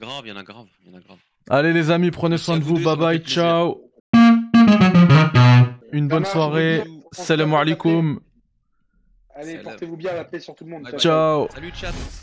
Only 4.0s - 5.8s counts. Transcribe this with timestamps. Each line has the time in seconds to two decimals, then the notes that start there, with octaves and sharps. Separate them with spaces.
4.14 A#3
4.54 A#3
4.68 G#3
4.81 F#3
4.95 F3
5.09 C#3
5.15 D#3
5.35 B2